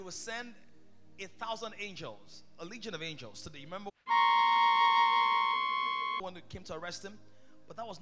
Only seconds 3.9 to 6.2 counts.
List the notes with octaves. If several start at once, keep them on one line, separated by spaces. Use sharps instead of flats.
A#5 C6 C#6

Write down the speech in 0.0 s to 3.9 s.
will send a thousand angels, a legion of angels. So, remember